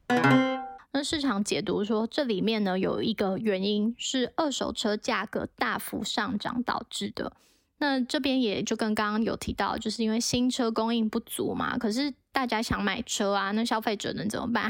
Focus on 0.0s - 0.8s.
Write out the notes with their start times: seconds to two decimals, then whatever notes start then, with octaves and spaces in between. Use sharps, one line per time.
0.10 B3
0.17 E3
0.24 C#3
0.31 C4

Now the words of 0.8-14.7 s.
那市场解读说，这里面呢有一个原因是二手车价格大幅上涨导致的。那这边也就跟刚刚有提到，就是因为新车供应不足嘛，可是大家想买车啊，那消费者能怎么办？